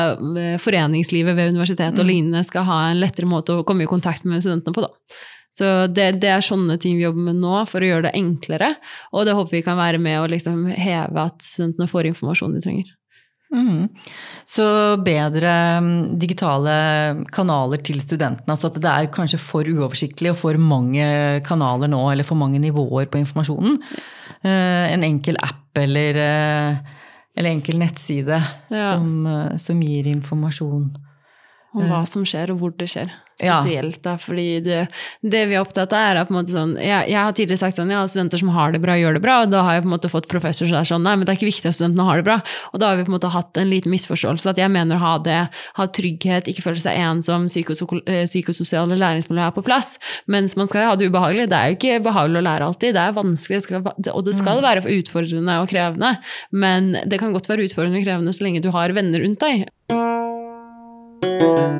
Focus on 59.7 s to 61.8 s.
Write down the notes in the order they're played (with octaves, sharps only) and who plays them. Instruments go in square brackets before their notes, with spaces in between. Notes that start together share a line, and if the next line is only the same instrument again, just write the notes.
[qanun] A#3
F#3
E3
D3